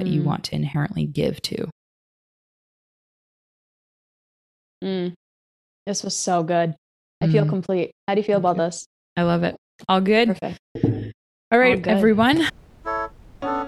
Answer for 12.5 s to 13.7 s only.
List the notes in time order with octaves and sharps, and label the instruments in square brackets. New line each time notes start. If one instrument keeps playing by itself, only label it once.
[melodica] E4 A4 C#5
[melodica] B3 D4 A4 [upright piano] C#4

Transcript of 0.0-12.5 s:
mm. you want to inherently give to. Mm. This was so good. I feel mm. complete. How do you feel about this? I love it. All good. Perfect. All right, everyone.